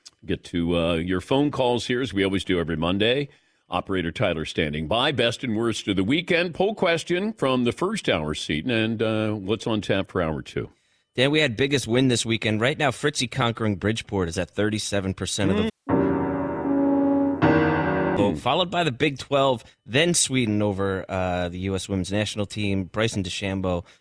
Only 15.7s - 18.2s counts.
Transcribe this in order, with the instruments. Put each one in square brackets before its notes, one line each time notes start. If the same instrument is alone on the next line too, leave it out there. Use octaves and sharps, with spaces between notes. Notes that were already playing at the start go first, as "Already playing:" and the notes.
[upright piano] F#1 E2 C3 D#3 F#3 [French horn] C#4
[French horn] C#4
[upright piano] F#1 E2 D#3
[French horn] F#3